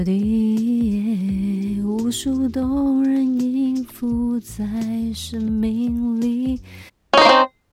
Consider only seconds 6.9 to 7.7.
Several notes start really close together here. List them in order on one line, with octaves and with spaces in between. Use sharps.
C#4 D#4 C5 A#3 C4